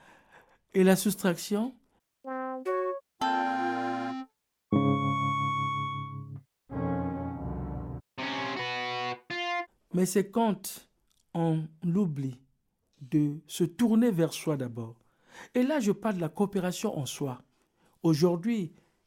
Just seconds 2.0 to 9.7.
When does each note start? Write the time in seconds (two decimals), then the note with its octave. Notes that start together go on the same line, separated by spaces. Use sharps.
2.25 C4
2.66 F#4 C#5
3.21 A#2 C4 F4 A4 G5
4.72 G#2 C#3 C#6
6.71 F2 B2 D#3 C#4
7.35 C2 F2 B2 D3
8.19 C3 C#4
8.56 F#4 B4
9.30 F4